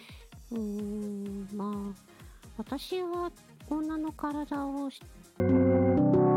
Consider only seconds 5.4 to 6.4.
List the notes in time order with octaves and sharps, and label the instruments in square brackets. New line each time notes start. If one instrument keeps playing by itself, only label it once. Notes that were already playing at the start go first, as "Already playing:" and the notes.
Already playing: [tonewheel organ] G2 F#3 B3 F#4 C5
[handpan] C4
[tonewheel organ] C3 E3 G3 [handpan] D4
[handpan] F#4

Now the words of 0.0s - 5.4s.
うーんまあ私は女の体をし,、